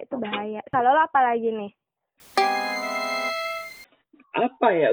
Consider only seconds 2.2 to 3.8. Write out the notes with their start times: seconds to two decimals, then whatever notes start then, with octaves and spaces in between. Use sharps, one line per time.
2.37 G#3 B3 C4 G4 G#5 C7
2.83 E5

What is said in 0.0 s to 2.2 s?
Itu bahaya. Kalau lo apa lagi nih?